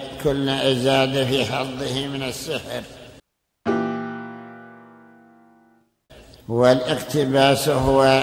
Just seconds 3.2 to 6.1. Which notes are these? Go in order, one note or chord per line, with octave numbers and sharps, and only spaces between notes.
A#2 E3 G4